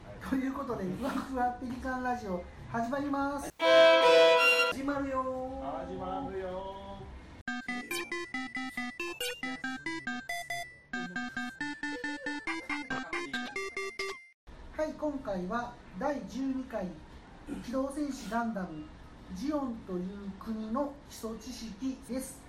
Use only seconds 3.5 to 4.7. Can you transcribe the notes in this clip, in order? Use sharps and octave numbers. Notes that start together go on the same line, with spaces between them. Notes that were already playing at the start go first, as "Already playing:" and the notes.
E4 C5
B4 E5
F6